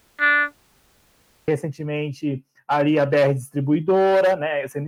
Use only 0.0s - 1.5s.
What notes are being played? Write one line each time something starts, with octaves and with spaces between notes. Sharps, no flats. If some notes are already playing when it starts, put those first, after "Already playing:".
D4